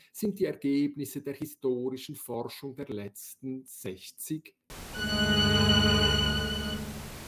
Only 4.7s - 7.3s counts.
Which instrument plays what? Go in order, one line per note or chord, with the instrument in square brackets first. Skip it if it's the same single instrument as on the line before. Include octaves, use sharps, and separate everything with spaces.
[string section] D2 G2 G#3 A3 F#6